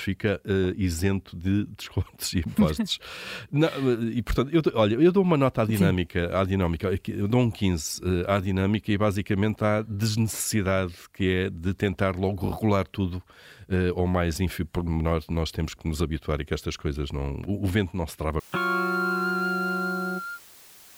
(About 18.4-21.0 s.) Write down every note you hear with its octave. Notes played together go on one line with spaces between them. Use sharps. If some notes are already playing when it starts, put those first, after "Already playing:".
F#3 F4 C#6 F6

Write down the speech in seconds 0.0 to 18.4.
fica uh, isento de descontos e impostos. não, e portanto, eu, olha, eu dou uma nota à dinâmica, à dinâmica eu dou um 15 uh, à dinâmica e basicamente à desnecessidade que é de tentar logo regular tudo ou mais pormenor, nós temos que nos habituar e que estas coisas não. O, o vento não se trava